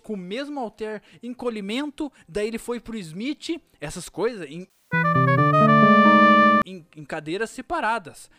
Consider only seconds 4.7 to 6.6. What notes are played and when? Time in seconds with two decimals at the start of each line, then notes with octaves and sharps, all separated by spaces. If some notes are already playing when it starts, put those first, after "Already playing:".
4.92 E3 B4
5.04 D5
5.15 C3 D5
5.27 C#5
5.37 D3 D5
5.53 D#5
5.61 A3
5.68 D5
5.83 G#3
6.05 D#4